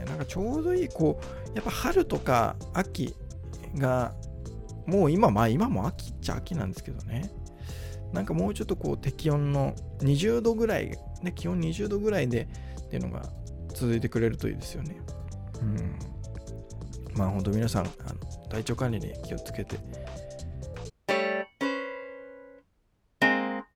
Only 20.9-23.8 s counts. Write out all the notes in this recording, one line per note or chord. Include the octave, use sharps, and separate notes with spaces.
G3 A3 C#5
C#4 B4 C5
G#3 A#3 C4